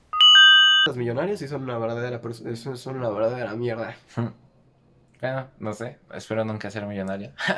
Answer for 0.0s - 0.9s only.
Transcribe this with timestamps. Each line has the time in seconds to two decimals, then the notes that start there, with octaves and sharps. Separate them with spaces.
0.13 D#6
0.21 F#7
0.35 G6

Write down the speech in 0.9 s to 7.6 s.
los millonarios sí son una verdadera, son son una verdadera mierda. Bueno, no sé, espero nunca ser millonario.